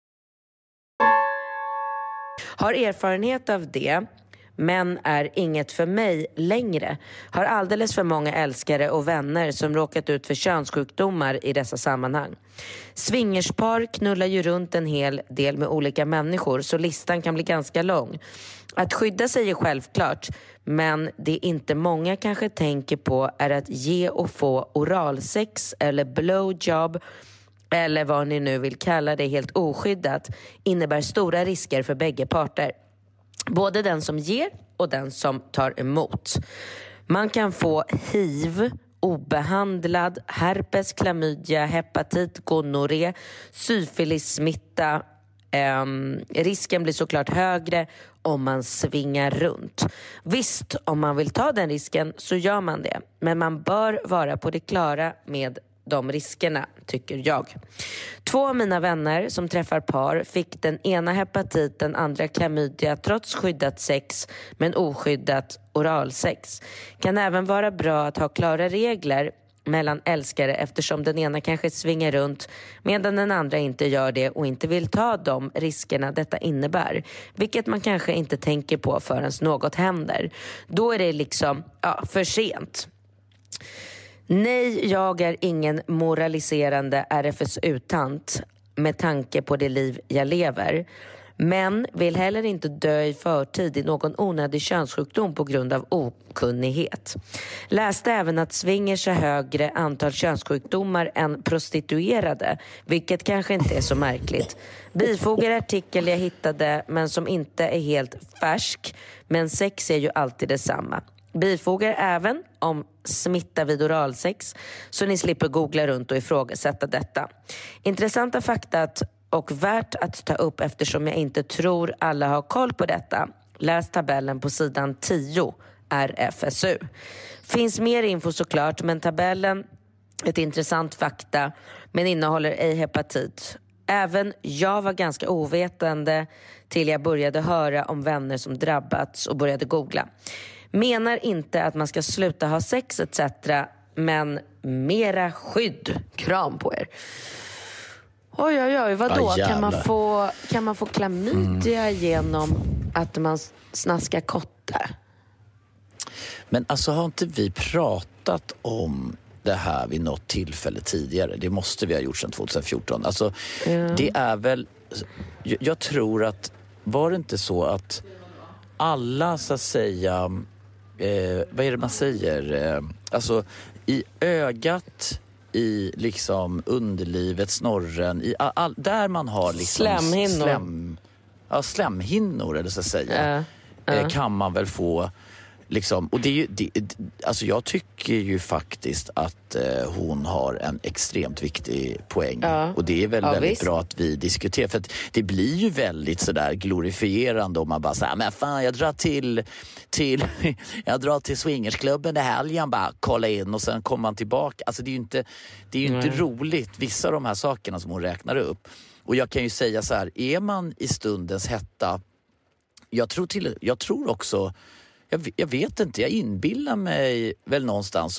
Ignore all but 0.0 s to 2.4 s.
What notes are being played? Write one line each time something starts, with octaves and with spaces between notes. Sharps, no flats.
C#5 A5 B5 C6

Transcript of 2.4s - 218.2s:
Har erfarenhet av det men är inget för mig längre. Har alldeles för många älskare och vänner som råkat ut för könssjukdomar i dessa sammanhang. Swingerspar knullar ju runt en hel del med olika människor så listan kan bli ganska lång. Att skydda sig är självklart men det inte många kanske tänker på är att ge och få oralsex eller blowjob eller vad ni nu vill kalla det helt oskyddat innebär stora risker för bägge parter. Både den som ger och den som tar emot. Man kan få hiv, obehandlad, herpes, klamydia, hepatit, gonorré, syfilissmitta. Ehm, risken blir såklart högre om man svingar runt. Visst, om man vill ta den risken så gör man det. Men man bör vara på det klara med de riskerna, tycker jag. Två av mina vänner som träffar par fick den ena hepatit, den andra klamydia trots skyddat sex men oskyddat oralsex. Kan även vara bra att ha klara regler mellan älskare eftersom den ena kanske svingar runt medan den andra inte gör det och inte vill ta de riskerna detta innebär. Vilket man kanske inte tänker på förrän något händer. Då är det liksom ja, för sent. Nej, jag är ingen moraliserande RFSU-tant med tanke på det liv jag lever. Men vill heller inte dö i förtid i någon onödig könssjukdom på grund av okunnighet. Läste även att swingers har högre antal könssjukdomar än prostituerade, vilket kanske inte är så märkligt. Bifogar artikel jag hittade, men som inte är helt färsk. Men sex är ju alltid detsamma. Bifogar även om smitta vid oralsex så ni slipper googla runt och ifrågasätta detta. Intressanta fakta och värt att ta upp eftersom jag inte tror alla har koll på detta. Läs tabellen på sidan 10 RFSU. Finns mer info såklart men tabellen ett intressant fakta men innehåller ej hepatit. Även jag var ganska ovetande till jag började höra om vänner som drabbats och började googla. Menar inte att man ska sluta ha sex etc. Men mera skydd. Kram på er. Oj, oj, oj. Vadå? Ah, kan, man få, kan man få klamydia genom att man snaskar kotte? Men alltså har inte vi pratat om det här vid något tillfälle tidigare? Det måste vi ha gjort sedan 2014. Alltså, det är väl... Jag, jag tror att... Var det inte så att alla så att säga... Eh, vad är det man säger? Eh, alltså i ögat, i liksom underlivet, snorren, i all, all, där man har liksom... Slemhinnor. Slem, ja, slemhinnor eller så att säga. Ja, Eh, kan man väl få Liksom, och det är ju, det, alltså jag tycker ju faktiskt att eh, hon har en extremt viktig poäng. Ja. Och det är väl Ja, väldigt visst. bra att vi diskuterar. För det blir ju väldigt sådär glorifierande om man bara säger, men fan jag drar till, till, jag drar till swingersklubben i helgen bara kolla in och sen kommer man tillbaka. Alltså det är ju inte, det är inte roligt, vissa av de här sakerna som hon räknar upp. Och jag kan ju säga så här, är man i stundens hetta jag tror, till, jag tror också, jag, jag vet inte, jag inbillar mig väl någonstans